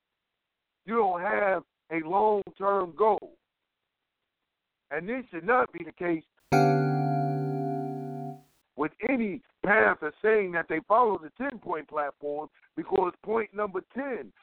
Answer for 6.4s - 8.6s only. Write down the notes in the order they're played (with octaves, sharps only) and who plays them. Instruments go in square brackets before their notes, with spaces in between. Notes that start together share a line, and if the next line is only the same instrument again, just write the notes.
[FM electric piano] D3 B3 C#4 G4 F5 F#5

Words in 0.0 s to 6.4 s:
You don't have a long term goal. And this should not be the case